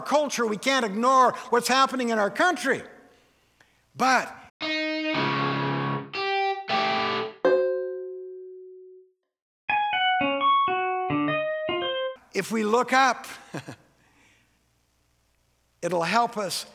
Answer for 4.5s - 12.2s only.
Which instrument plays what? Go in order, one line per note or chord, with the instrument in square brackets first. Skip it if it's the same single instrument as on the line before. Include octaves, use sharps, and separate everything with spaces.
[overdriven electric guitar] D#4
C#3 F3
G4
A3 G4
[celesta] F#4 [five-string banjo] C5
[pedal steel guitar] G#5
F#5
C#4
C#6
F#4
D3
D#5
F4
C5